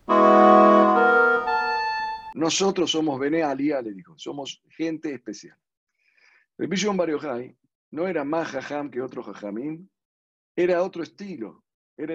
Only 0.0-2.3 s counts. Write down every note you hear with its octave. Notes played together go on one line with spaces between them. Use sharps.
G#3 B3 E4 F#4
B3 A#4
A5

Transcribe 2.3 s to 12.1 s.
Nosotros somos Bene Aliyah, le dijo, somos gente especial. El Bishon Bariohai no era más jajam que otro jajamín, era otro estilo. Era